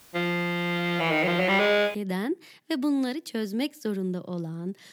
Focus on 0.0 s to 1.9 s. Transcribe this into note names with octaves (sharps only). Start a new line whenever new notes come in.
F3
E3
D#3
F#3
F3
F#3
G3
G#3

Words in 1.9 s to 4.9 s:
eden ve bunları çözmek zorunda olan,